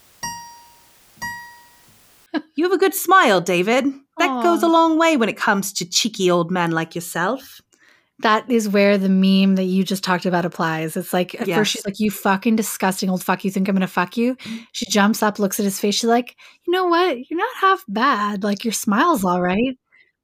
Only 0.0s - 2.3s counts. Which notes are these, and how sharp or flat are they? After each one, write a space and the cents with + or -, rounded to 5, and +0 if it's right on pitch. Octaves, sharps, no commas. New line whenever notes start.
A#5 +20
A#5 +40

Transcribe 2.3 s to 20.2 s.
you have a good smile, David. That Aw. goes a long way when it comes to cheeky old men like yourself. that is where the meme that you just talked about applies. It's like at Yes. first she's like, "You fucking disgusting old fuck! You think I'm gonna fuck you?" She jumps up, looks at his face. She's like, "You know what? You're not half bad. Like your smile's all right.